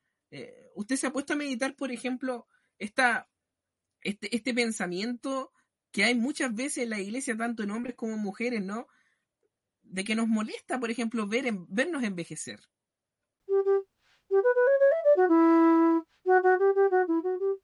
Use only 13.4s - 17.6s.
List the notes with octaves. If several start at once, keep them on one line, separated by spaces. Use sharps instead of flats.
G4
G4
G4
B4
B4
C#5
C#5
E5
D5
F#4
E4
F#4
F#4
G4
G4
F#4
E4
F#4
G4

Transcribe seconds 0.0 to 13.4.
Eh, usted se ha puesto a meditar, por ejemplo, esta este, este pensamiento que hay muchas veces en la iglesia, tanto en hombres como en mujeres, ¿no? De que nos molesta, por ejemplo, ver vernos envejecer.